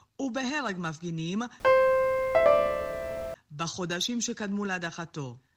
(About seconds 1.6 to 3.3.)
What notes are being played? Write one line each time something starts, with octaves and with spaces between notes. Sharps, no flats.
C5
E5
D5